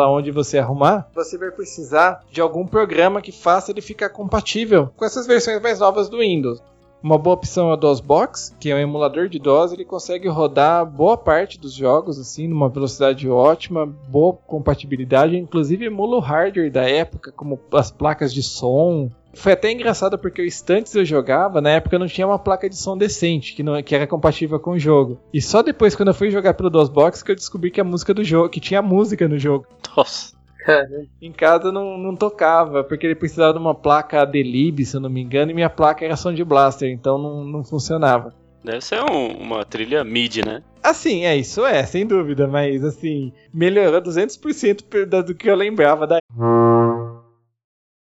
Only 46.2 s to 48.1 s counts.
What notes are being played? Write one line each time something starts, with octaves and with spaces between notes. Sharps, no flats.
A#2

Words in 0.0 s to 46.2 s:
lá onde você arrumar, você vai precisar de algum programa que faça ele ficar compatível com essas versões mais novas do Windows. Uma boa opção é o DOSBox, que é um emulador de DOS, ele consegue rodar boa parte dos jogos assim numa velocidade ótima, boa compatibilidade, inclusive emula o hardware da época, como as placas de som, foi até engraçado porque o Instantes eu jogava, na época não tinha uma placa de som decente, que, não, que era compatível com o jogo. E só depois, quando eu fui jogar pelo DOSBox, que eu descobri que a música do jogo, que tinha música no jogo. Nossa. Em casa não, não tocava, porque ele precisava de uma placa Adelib, se eu não me engano, e minha placa era Sound Blaster, então não, não funcionava. Deve ser um, uma trilha MIDI, né? Assim, é, isso é, sem dúvida, mas assim, melhorou 200% do que eu lembrava da